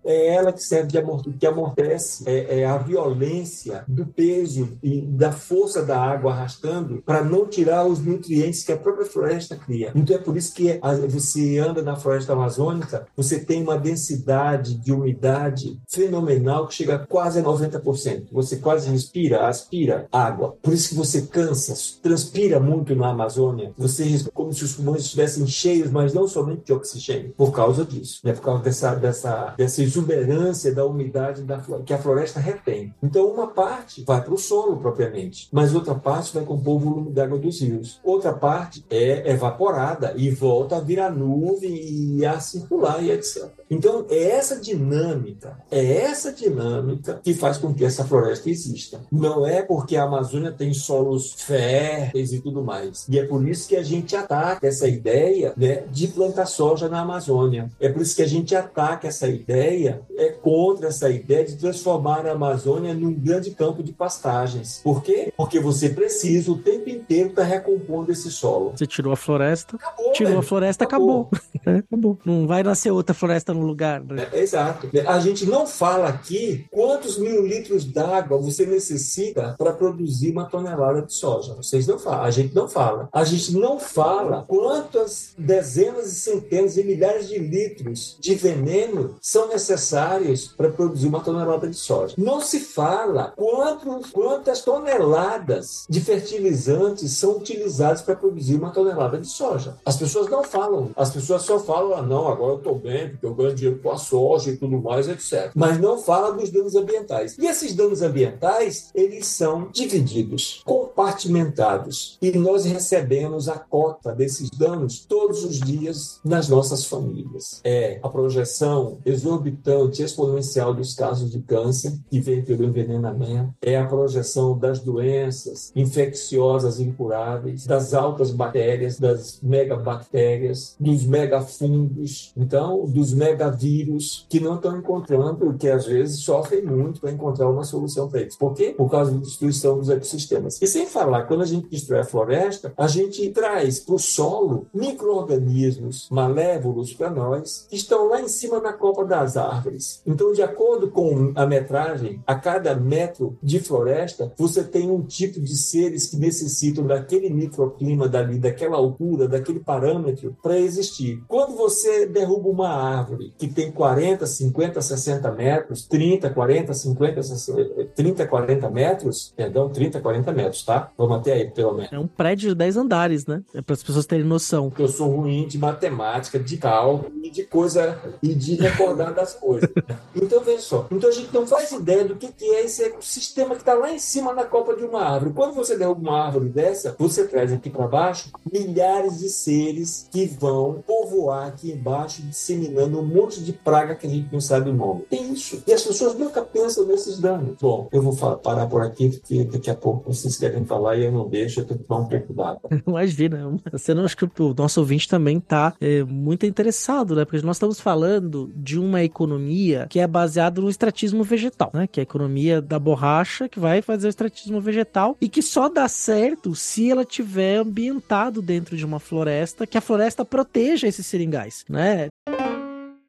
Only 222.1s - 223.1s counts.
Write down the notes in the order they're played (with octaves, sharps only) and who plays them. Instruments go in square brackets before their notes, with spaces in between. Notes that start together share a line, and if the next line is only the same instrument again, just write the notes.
[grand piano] D4
C5
C4
A#3
C#4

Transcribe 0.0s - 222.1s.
É ela que serve de amorte, que amortece é, é a violência do peso e da força da água arrastando para não tirar os nutrientes que a própria floresta cria. Então é por isso que você anda na floresta amazônica, você tem uma densidade de umidade fenomenal que chega quase a 90%. Você quase respira, aspira água. Por isso que você cansa, transpira muito na Amazônia. Você como se os pulmões estivessem cheios, mas não somente de oxigênio, por causa disso, né? por causa dessa, dessa, dessa exuberância da umidade da, que a floresta retém. Então, uma parte vai para o solo propriamente, mas outra parte vai compor o volume d'água dos rios. Outra parte é evaporada e volta a virar nuvem e a circular e etc. Então, é essa dinâmica, é essa dinâmica que faz com que essa floresta exista. Não é porque a Amazônia tem solos férteis e tudo mais. E é por isso que a gente ataca essa ideia né, de plantar soja na Amazônia. É por isso que a gente ataca essa ideia, é contra essa ideia de transformar a Amazônia num grande campo de pastagens. Por quê? Porque você precisa o tempo inteiro estar tá recompondo esse solo. Você tirou a floresta, acabou, tirou a floresta, acabou. Acabou. É, acabou. Não vai nascer outra floresta no lugar. Né? É, exato. A gente não fala aqui quantos mil litros d'água você necessita para produzir uma tonelada de soja. Vocês não falam. A gente não fala. A gente não fala quantas dezenas e centenas e milhares de litros de veneno são necessários para produzir uma tonelada de soja. Não se fala quantos, quantas toneladas de fertilizantes são utilizados para produzir uma tonelada de soja. As pessoas não falam. As pessoas só falam, ah, não, agora eu estou bem, porque eu ganho dinheiro com a soja e tudo mais, etc. Mas não fala dos danos ambientais. E esses danos ambientais, eles são divididos, compartimentados. E nós recebemos a cota desses danos todos os dias nas nossas famílias. É a projeção exorbitante, exponencial dos casos de câncer que vem pelo envenenamento, é a projeção das doenças infecciosas incuráveis, das altas bactérias, das megabactérias, dos megafungos, então, dos megavírus que não estão encontrando, que às vezes sofrem muito para encontrar uma solução para eles. Por quê? Por causa da destruição dos ecossistemas. E sem falar, quando a gente destrói a floresta, a gente traz para o solo micro-organismos malévolos para nós que estão lá em cima na copa das árvores. Então, de acordo com a metragem, a cada metro de floresta, você tem um tipo de seres que necessitam daquele microclima dali, daquela altura, daquele parâmetro para existir. Quando você derruba uma árvore que tem 40, 50, 60 metros, 30, 40, 50, 60, 30, 40 metros, perdão, 30, 40 metros, tá? Vamos até aí, pelo menos. É um prédio de 10 andares, né? É para as pessoas terem noção. Eu sou ruim de matemática, de e de coisa e de recordar das coisas. Então, veja só. Então, a gente não faz ideia do que é esse ecossistema que está lá em cima na copa de uma árvore. Quando você derruba uma árvore dessa, você traz aqui para baixo milhares de seres que vão povoar aqui embaixo, disseminando um monte de praga que a gente não sabe o nome. Tem isso. E as pessoas nunca pensam nesses danos. Bom, eu vou parar por aqui, porque daqui a pouco vocês querem falar e eu não deixo, eu tenho que tomar um pouco d'água. Imagina, você não acho que o nosso ouvinte também está é, muito interessado, né? Porque nós estamos falando de uma economia que é baseada no extratismo vegetal, né? Que é a economia da borracha que vai fazer o extratismo vegetal e que só dá certo se ela tiver ambientado dentro de uma floresta, que a floresta proteja esses seringais, né?